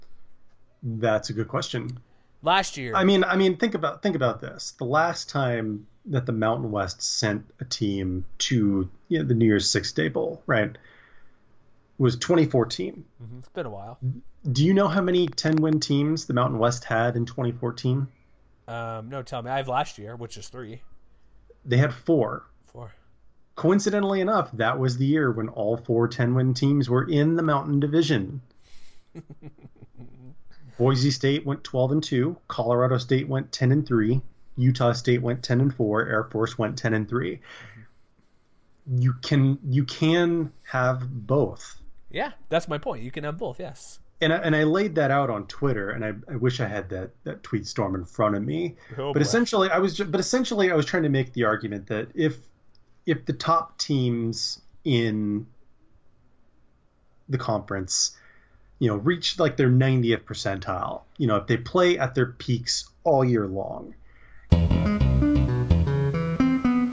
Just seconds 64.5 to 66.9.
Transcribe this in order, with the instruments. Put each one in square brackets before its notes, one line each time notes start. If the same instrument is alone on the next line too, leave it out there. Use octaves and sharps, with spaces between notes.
[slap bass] E2
E1
G#3
C2
D4
C2
B2
E2
C#3
E3
C4
B3